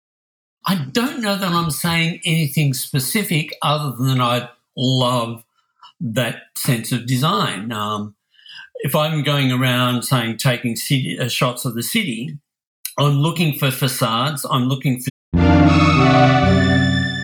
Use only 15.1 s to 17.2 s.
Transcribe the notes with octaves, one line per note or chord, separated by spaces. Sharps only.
F2 D#3 D4 F5
C#6 D#6 E6
C3 D5 E5 F#5
F#2 C3 A6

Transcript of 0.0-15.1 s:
I don't know that I'm saying anything specific other than I love that sense of design. Um, if I'm going around saying taking city, uh, shots of the city, I'm looking for facades, I'm looking for